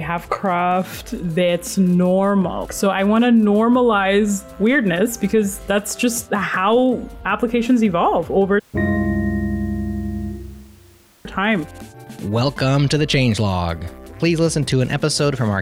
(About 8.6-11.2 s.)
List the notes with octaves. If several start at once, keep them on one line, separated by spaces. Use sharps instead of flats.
C2 F#2 G#3 E4 F4 A#6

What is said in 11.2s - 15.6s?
time. Welcome to the Changelog. Please listen to an episode from our